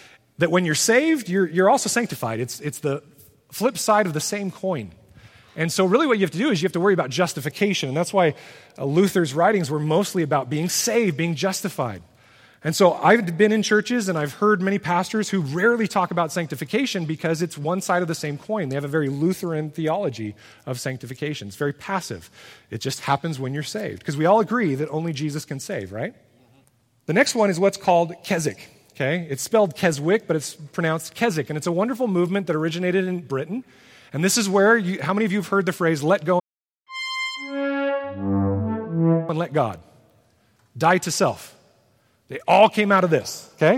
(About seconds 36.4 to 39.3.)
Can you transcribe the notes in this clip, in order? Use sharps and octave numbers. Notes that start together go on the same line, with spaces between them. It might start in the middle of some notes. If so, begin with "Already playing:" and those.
C6
C#4
G2
A3
E3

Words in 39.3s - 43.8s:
and let God? Die to self. They all came out of this, okay?